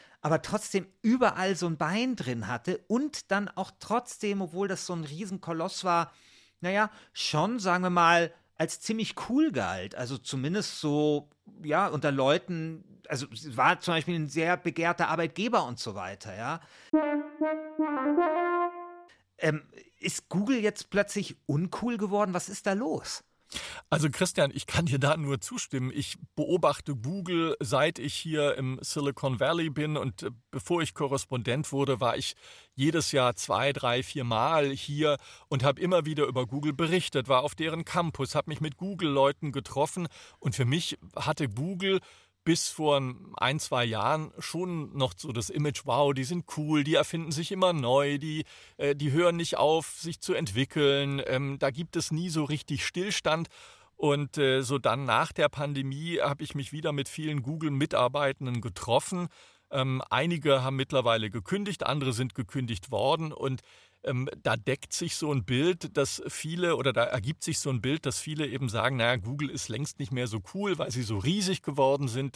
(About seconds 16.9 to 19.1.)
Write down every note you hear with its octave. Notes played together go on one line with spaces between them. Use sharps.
D#4
D4
D#4
D#4
D4
C4
D4
F4
D#4
F4